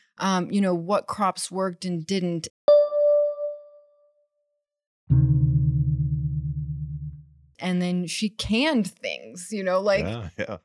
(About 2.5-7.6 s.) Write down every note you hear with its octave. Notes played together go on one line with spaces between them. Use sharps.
D5
D2 C3 D#3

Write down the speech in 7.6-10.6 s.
And then she canned things, you know, like yeah, yeah.